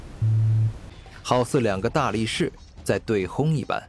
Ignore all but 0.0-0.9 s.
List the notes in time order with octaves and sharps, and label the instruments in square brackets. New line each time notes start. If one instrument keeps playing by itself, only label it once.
[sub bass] A2